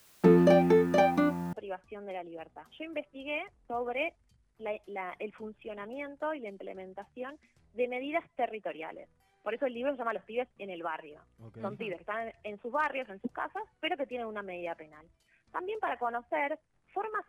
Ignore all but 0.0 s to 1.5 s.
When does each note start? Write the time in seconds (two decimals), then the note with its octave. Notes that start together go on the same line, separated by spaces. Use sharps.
0.24 F2 F3 A4
0.47 D5 G5
0.70 A4
0.94 D5 G5
1.17 D4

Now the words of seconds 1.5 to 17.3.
privación de la libertad. Yo investigué sobre la- la- el funcionamiento y la implementación de medidas territoriales. Por eso el libro se llama Los pibes en el barrio. Son pibes que están en sus barrios, en sus casas, pero que tienen una medida penal. También para conocer formas